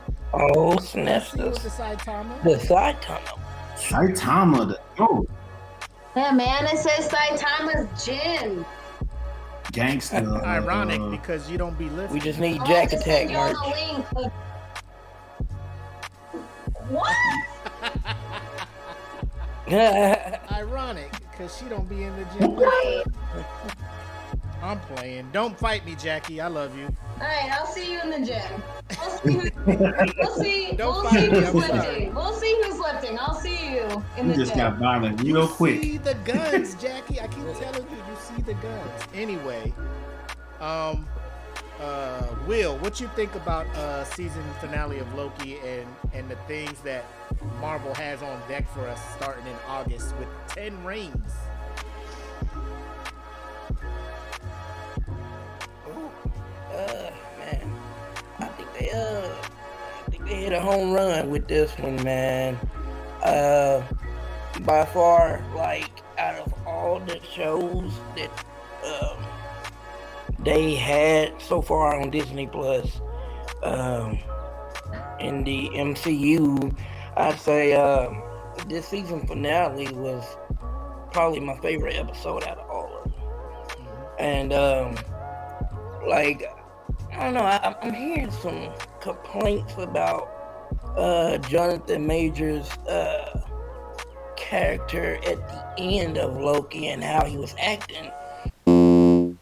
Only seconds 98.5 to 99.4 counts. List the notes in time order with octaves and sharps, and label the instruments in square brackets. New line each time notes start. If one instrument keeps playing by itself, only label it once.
[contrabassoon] F2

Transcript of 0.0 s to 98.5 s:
Oh, I see you with the Saitama. The side tunnel. Saitama, the oh, Yeah, man, it says Saitama's Jin. gangster. Ironic uh, because you don't be lifting. We just need Oh, Jack just Attack sent you on merch. the What? Ironic because she don't be in the gym. Right. I'm playing. Don't fight me, Jackie. I love you. All right, I'll see you in the gym. We'll see. Who, we'll see. Don't we'll fight see me, who's I'm sorry. lifting. We'll see who's lifting. I'll see you in You the just gym. got violent real quick. See the guns, Jackie. I keep telling you, you see the guns. Anyway, um, uh, Will, what you think about uh season finale of Loki and and the things that Marvel has on deck for us starting in August with ten rings? Uh, man, I think they uh, I think they hit a home run with this one, man. Uh, by far, like out of all the shows that um they had so far on Disney Plus, um, in the MCU, I'd say uh, this season finale was probably my favorite episode out of all of them, and um like I don't know. I, I'm hearing some complaints about uh, Jonathan Majors' uh, character at the end of Loki and how he was acting.